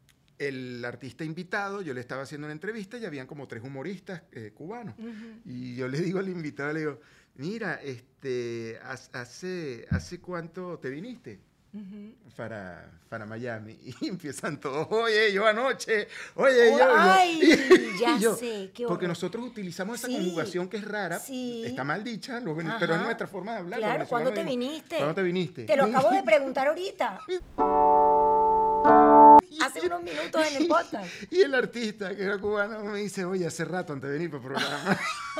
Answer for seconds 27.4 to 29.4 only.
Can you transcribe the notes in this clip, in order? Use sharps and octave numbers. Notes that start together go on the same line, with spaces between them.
G3 D4 F#4 A4
D3 A3 D4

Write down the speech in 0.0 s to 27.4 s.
el artista invitado, yo le estaba haciendo una entrevista y habían como tres humoristas eh, cubanos. Y yo le digo al invitado, le digo, mira, este, hace, ¿hace cuánto te viniste? Para, para Miami. Y empiezan todos, oye, yo anoche, oye, yo, Ay, ya sé, qué Porque nosotros utilizamos esa conjugación que es rara, está mal dicha, pero es nuestra forma de hablar. Claro, ¿cuándo te viniste? ¿Cuándo te viniste? Te lo acabo de preguntar ahorita,